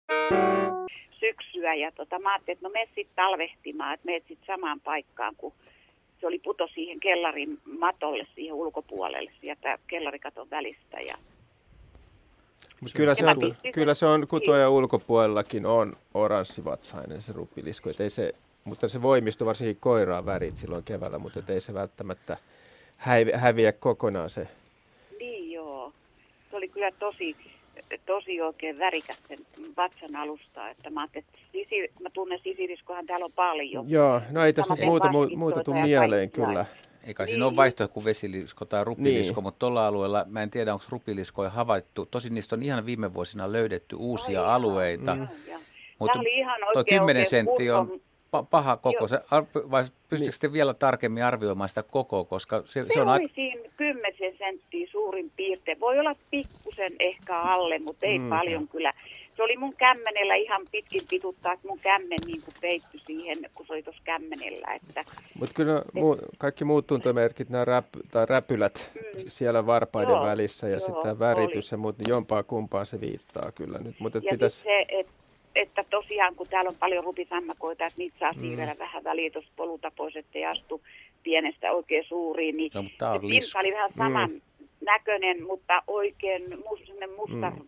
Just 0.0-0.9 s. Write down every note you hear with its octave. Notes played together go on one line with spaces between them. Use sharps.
D#4 A#4
A2 G3 F#4